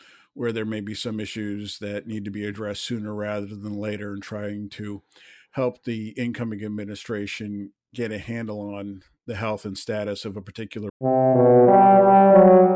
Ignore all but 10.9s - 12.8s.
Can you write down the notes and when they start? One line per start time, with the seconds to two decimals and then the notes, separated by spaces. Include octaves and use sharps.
11.03 C3
11.35 B2
11.67 G3
12.00 G3
12.33 F#3